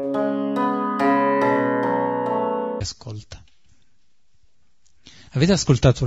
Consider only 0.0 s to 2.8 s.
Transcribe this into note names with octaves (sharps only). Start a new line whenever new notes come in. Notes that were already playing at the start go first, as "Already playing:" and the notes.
Already playing: C#3
G#3
B3
C#3
B2
F#3
A3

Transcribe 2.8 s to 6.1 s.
ascolta. Avete ascoltato